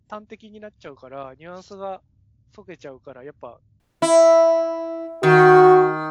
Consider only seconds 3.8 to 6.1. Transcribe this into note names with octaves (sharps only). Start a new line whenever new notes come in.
E4
D#3 F#4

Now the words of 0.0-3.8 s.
端的になっちゃうから、ニュアンスが解けちゃうから、やっぱ